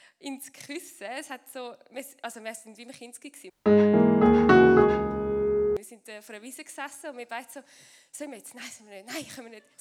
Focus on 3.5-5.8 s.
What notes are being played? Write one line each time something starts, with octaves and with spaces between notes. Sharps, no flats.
G#2 G#3
E3 A#3
D#2 G#4
C#3 E3 F#4
C#2 G#4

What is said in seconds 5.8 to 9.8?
Wir sind äh, vor einer Wiese gesessen und wir beide so, sollen wir jetzt? Nein, sollen wir nicht. Nein, können wir nicht.